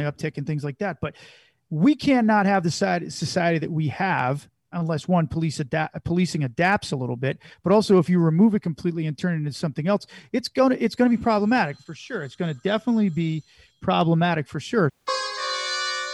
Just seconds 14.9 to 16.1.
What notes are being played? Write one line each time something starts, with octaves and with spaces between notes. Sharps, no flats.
G#4 C5 C6 C#6
F#4 D5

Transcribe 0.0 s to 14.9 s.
the uptick and things like that. But we cannot have the society that we have unless one police policing adapts a little bit but also if you remove it completely and turn it into something else it's going to it's going to be problematic for sure. It's going to definitely be problematic for sure.